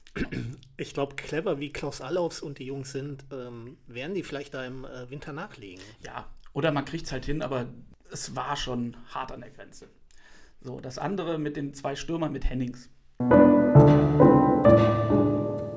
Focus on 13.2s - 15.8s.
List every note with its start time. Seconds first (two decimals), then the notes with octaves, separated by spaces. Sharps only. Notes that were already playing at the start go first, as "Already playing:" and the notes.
Already playing: B2
13.31 B3 D4 B4
13.75 D2 A4
14.20 D3 G#3 C4 B4
14.65 A2 D5
15.10 G#3 D4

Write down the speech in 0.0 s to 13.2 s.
Ich glaube, clever wie Klaus Allaufs und die Jungs sind, ähm, werden die vielleicht da im äh, Winter nachlegen. Ja, oder man kriegt es halt hin, aber es war schon hart an der Grenze. So, das andere mit den zwei Stürmern mit Hennings.